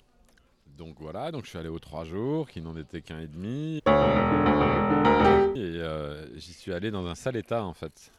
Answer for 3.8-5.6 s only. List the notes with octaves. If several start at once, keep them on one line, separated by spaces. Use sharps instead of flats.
D2 C#5
E1
E1
D3
D2
E1
E1
D3
D2 A#4
E1 G4